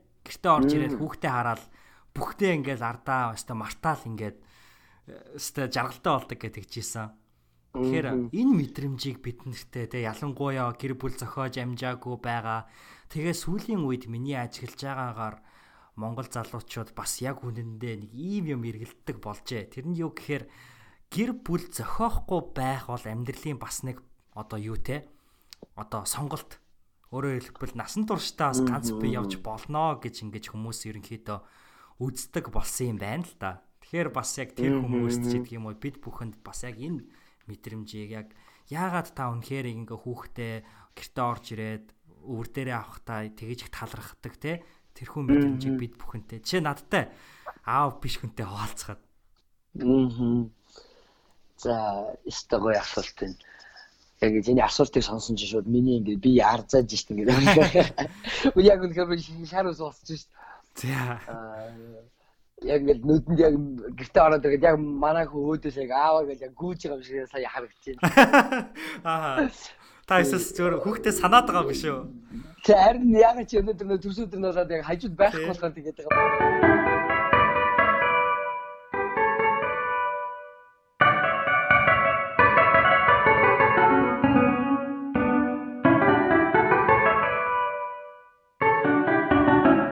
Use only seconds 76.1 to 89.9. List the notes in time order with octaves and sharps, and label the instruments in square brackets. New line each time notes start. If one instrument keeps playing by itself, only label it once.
[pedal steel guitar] D5
A4 C#5
F#4 A4
E4 G4
G4 B4
C#5 E5
B4 D5
B4 D5
C#5 E5
B4 D5
G4 B4
A4 C#5
A4 C#5
B4 D5
D5 F#5
C#5 E5
D5 F#5
D5 F#5
C#5 E5
C#5 E5
B4 D5
C#5 E5
C#5 E5
F#5
C#5 E5
B4 D5
A4 C#5
C#5
G4 B4
A4 C#5
F#4 A4
C#4
B3
C#4
B3
C#4
B3 D4
C#4 E4
G4
D4 F#4
E4 G4
F#4 A4
G4 B4
A4 C#5
C#5 E5
B4 D5
A4 C#5
D4 F#4
E4 G4
D4 F#4
D4 F#4
C#4 E4